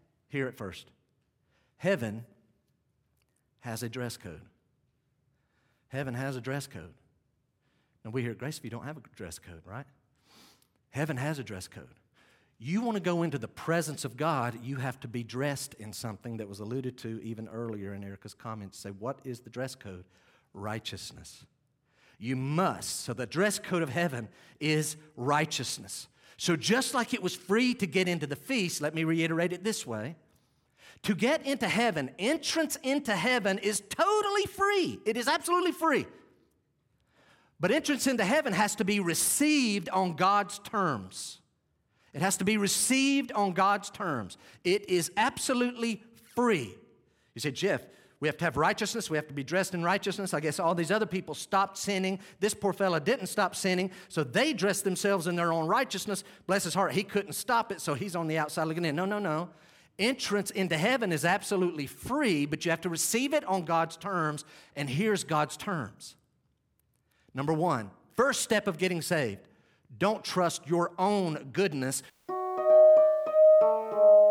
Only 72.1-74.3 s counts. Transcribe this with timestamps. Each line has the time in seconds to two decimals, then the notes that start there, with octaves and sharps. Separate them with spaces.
72.29 F#4
72.57 D#5
72.70 G5
72.96 D5
73.26 D#5
73.61 A3
73.91 G#3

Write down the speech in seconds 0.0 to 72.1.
here at first, heaven has a dress code. Heaven has a dress code. Now, we here at Graceview don't have a dress code, right? Heaven has a dress code. You want to go into the presence of God, you have to be dressed in something that was alluded to even earlier in Erica's comments. Say, what is the dress code? Righteousness. You must. So, the dress code of heaven is righteousness. So, just like it was free to get into the feast, let me reiterate it this way to get into heaven, entrance into heaven is totally free. It is absolutely free. But entrance into heaven has to be received on God's terms. It has to be received on God's terms. It is absolutely free. You say, Jeff, we have to have righteousness. We have to be dressed in righteousness. I guess all these other people stopped sinning. This poor fella didn't stop sinning, so they dressed themselves in their own righteousness. Bless his heart, he couldn't stop it, so he's on the outside looking in. No, no, no. Entrance into heaven is absolutely free, but you have to receive it on God's terms, and here's God's terms. Number one, first step of getting saved don't trust your own goodness.